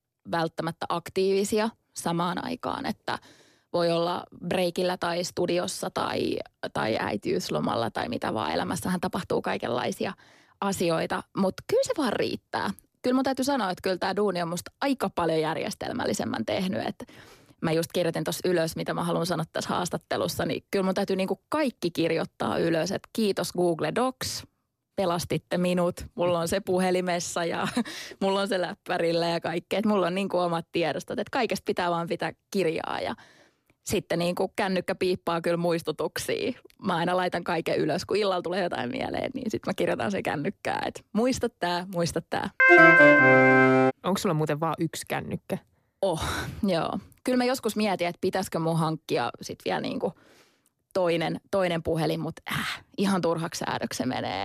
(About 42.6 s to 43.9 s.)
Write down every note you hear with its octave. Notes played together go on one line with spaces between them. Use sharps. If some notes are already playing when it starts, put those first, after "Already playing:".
Already playing: C5
F4
E3 E4
D3 D4
C3 C4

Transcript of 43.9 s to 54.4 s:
Onko sulla muuten vaan yksi kännykkä? Oh, joo. Kyllä mä joskus mietin, että pitäisikö mun hankkia sitten vielä niin kuin toinen, toinen puhelin, mutta äh, ihan turhaksi säädöksi menee.